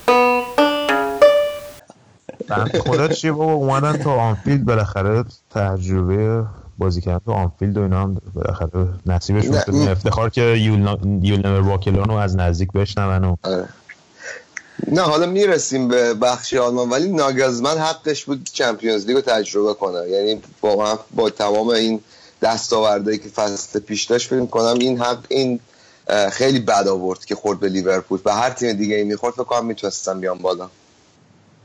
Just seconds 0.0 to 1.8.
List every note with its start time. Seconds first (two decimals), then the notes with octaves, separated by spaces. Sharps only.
0.08 B3
0.58 D4
0.89 C#3
1.22 D5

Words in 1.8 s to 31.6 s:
بنده خدا چیه بابا؟ اومدن تا آنفیلد بالاخره تجربه بازی کردن تو آنفیلد و اینا هم بالاخره نصیبشون افتخار که یول نمر واکلان رو از نزدیک بشنون و آره. نه حالا می‌رسیم به بخش آلمان ولی ناگزمن حقش بود چمپیونز لیگ رو تجربه کنه. یعنی با, با تمام این دستاورده که فصل پیش داشت فکر کنم این حق این خیلی بد آورد که خورد به لیورپول. و هر تیم دیگه ای می‌خورد فکر کنم می‌تونستن بیان بالا.